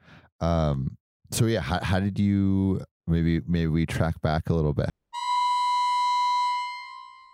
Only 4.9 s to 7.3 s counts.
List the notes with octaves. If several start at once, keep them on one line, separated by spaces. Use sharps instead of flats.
B5 C6